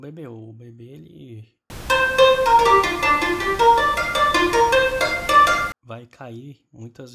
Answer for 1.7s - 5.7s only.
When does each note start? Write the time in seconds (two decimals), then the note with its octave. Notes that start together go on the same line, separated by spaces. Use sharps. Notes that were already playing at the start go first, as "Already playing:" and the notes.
1.90 C5
2.18 C5
2.46 A#4
2.59 A#4
2.65 G4
2.84 F4
3.03 D4
3.22 F4
3.40 G4
3.59 A#4
3.78 D5
3.97 F5
4.15 D5
4.34 F4
4.53 A#4
4.72 C5
5.01 F5
5.29 D5
5.47 F5